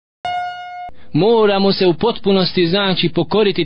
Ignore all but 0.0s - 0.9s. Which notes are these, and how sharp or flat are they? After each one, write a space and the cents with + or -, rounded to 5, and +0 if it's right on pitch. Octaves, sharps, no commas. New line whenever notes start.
F5 +40